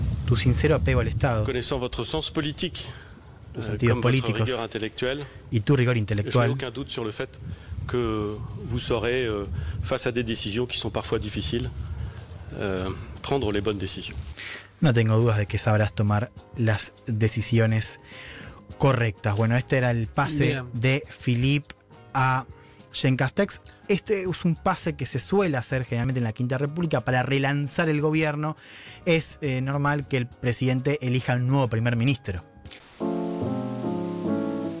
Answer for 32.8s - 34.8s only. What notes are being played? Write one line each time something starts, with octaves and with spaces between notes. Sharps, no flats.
F3 A3 C#4 F4
B2 G#3 C4
G#2 F3 G#3 C#4 F4
G#2 E3 A3 C#4
E3